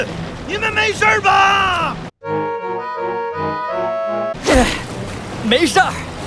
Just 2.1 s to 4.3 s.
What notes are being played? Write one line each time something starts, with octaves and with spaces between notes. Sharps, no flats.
G#2 D#3 G#3 A#4 C#5
A#2 F#3 A#4 C#5
B4 D#5
A#2 F#3 A#4 C#5
F#2 D#3 G#3 B4 D#5
D#5
A#2 F#3 C#5 E5
A#2 G#3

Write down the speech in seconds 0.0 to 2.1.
你们没事吧？